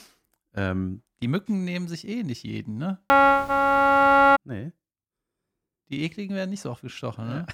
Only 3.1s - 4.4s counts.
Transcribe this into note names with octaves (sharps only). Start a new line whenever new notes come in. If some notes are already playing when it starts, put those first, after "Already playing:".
Already playing: C#4
C#4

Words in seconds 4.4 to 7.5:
nee. Die ekligen werden nicht so oft gestochen, ne?